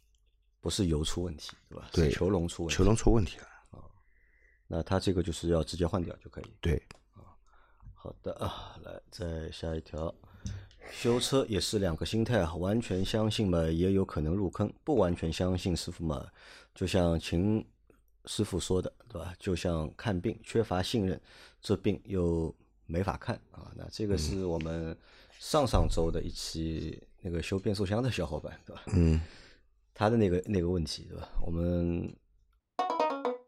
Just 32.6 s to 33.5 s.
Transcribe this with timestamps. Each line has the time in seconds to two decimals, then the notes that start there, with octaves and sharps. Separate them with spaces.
32.79 F#4
32.90 E4
33.00 D#4
33.10 C#4
33.25 B3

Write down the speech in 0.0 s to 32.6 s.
不是油出问题，对吧？对是球笼出问题。球笼出问题了啊。那它这个就是要直接换掉就可以。对，啊好的啊，来再下一条，修车也是两个心态啊，完全相信嘛，也有可能入坑；不完全相信师傅嘛，就像秦师傅说的，对吧？就像看病缺乏信任，这病又没法看啊。那这个是我们上上周的一期那个修变速箱的小伙伴，对吧？嗯，他的那个那个问题，对吧？我们